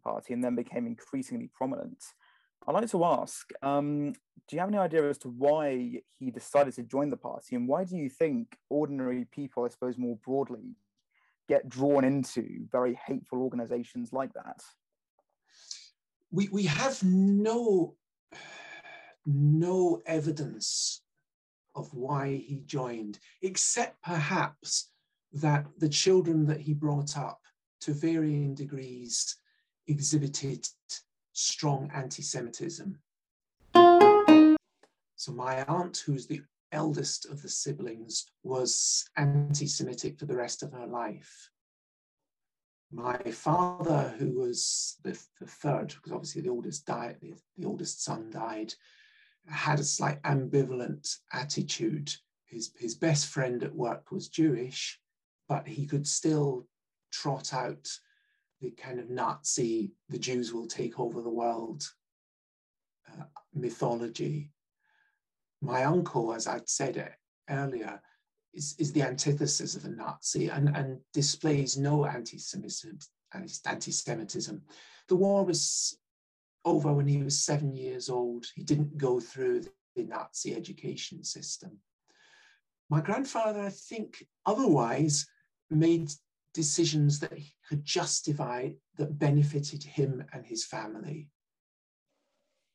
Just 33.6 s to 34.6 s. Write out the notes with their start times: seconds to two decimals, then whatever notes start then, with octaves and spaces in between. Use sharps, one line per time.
33.75 F4
34.01 G#4
34.28 D#4